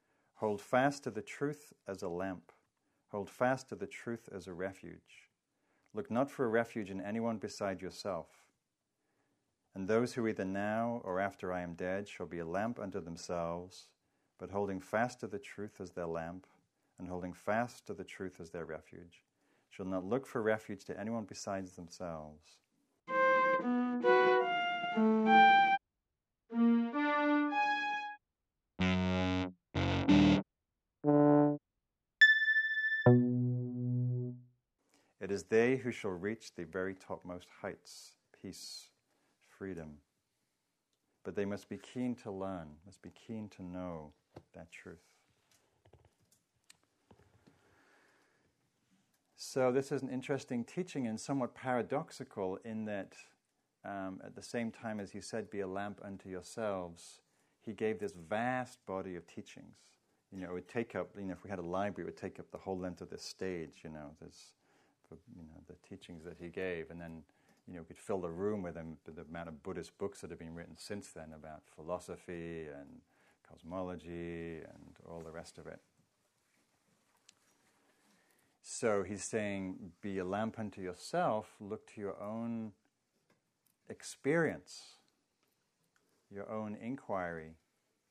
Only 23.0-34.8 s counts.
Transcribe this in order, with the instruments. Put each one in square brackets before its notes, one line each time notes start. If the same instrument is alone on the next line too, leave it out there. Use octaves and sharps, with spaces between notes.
[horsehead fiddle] C5
B3
F#4 B4
F5
A3
G5
[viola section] A#3
D4
G#5
[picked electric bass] F#2
F#1
D#1 D#2 G3 D4
[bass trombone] D3
[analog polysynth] A6
B2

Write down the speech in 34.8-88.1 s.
It is they who shall reach the very topmost heights peace, freedom. But they must be keen to learn, must be keen to know that truth. So, this is an interesting teaching and somewhat paradoxical in that um, at the same time as you said, be a lamp unto yourselves, he gave this vast body of teachings. You know, it would take up, you know, if we had a library, it would take up the whole length of this stage, you know, this, you know, the teachings that he gave. And then, you know, we could fill the room with them, the amount of Buddhist books that have been written since then about philosophy and cosmology and all the rest of it. So he's saying, be a lamp unto yourself, look to your own experience your own inquiry